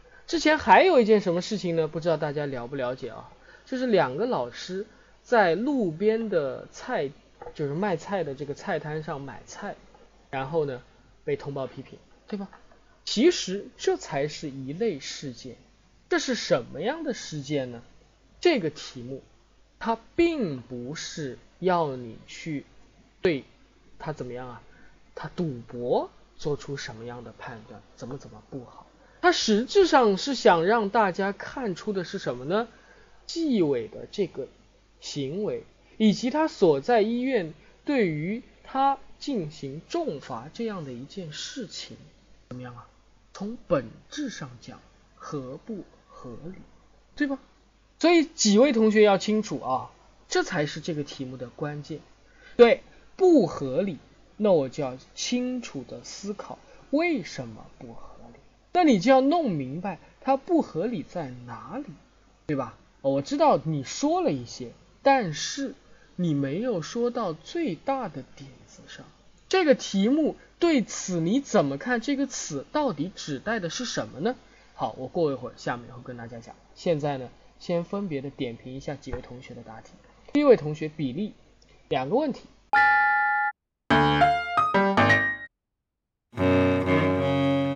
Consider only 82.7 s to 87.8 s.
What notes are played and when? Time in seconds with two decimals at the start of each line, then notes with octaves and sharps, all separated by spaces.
82.73 G#5 F6 A6 B6
83.91 D2
84.21 F5
84.57 D#6
84.74 G3
84.97 G#1
85.10 A#6
86.35 F#2 B2
86.86 F#2 D#3
87.15 C#3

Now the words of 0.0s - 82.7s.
之前还有一件什么事情呢？不知道大家了不了解啊？就是两个老师在路边的菜。就是卖菜的这个菜摊上买菜，然后呢被通报批评，对吧？其实这才是一类事件。这是什么样的事件呢？这个题目它并不是要你去对他怎么样啊，他赌博做出什么样的判断，怎么怎么不好。它实质上是想让大家看出的是什么呢？纪委的这个行为。以及他所在医院对于他进行重罚这样的一件事情，怎么样啊？从本质上讲合不合理，对吧？所以几位同学要清楚啊，这才是这个题目的关键。对，不合理，那我就要清楚的思考为什么不合理。那你就要弄明白它不合理在哪里，对吧？我知道你说了一些，但是。你没有说到最大的点子上，这个题目对此你怎么看？这个词到底指代的是什么呢？好，我过一会儿下面会跟大家讲。现在呢，先分别的点评一下几位同学的答题。第一位同学比例，两个问题。